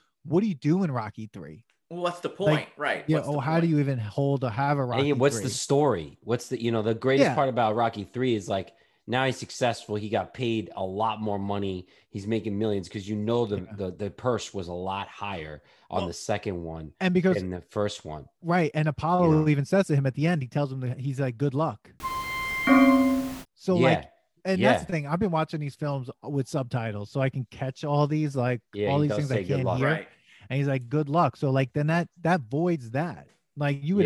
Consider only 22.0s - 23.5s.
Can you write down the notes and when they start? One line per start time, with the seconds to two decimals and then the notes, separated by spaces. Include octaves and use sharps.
22.04 C6
22.67 C4 C#4 C#5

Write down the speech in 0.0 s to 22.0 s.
what do you do in rocky 3 Well, what's the point, Like, right? yeah What's oh how do you even hold or have a rocky and what's 3? the story? What's the you know the greatest Yeah. part about Rocky Three is like now he's successful. He got paid a lot more money. He's making millions because you know the, Yeah. the the purse was a lot higher on Well, the second one and because in the first one. right and apollo You know. even says to him at the end he tells him that he's like good luck